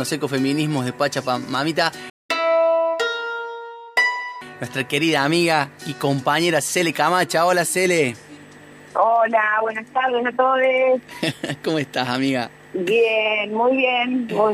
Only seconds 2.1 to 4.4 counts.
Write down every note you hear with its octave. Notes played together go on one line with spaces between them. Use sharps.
E4
A#4
B5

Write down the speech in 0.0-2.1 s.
los ecofeminismos de Pachamamita,